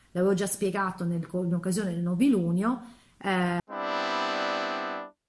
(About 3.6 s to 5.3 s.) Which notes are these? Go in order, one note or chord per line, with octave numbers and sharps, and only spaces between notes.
G3 B3 C4 D4 E4